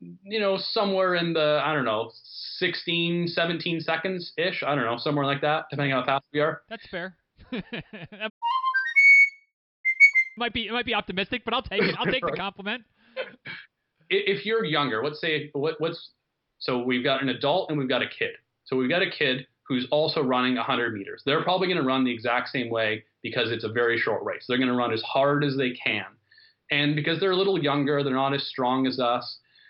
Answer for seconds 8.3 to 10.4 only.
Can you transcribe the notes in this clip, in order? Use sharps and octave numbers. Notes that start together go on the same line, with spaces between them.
A#5
C6
C6
G6
A#6
C#7
C7
C#7
C7